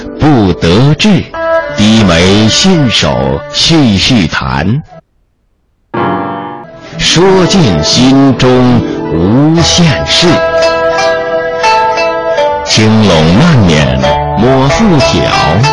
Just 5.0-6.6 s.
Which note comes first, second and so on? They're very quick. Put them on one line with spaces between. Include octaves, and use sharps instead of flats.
A#2 G2 C#3 F#3